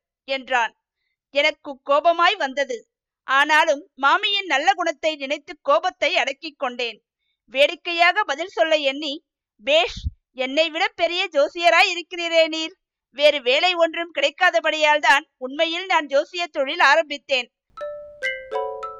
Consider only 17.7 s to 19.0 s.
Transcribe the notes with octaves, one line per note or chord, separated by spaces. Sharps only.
D5 E6
C5 G6 B6 C7 F#7
A4 C5 C#5 F#5 B5
E6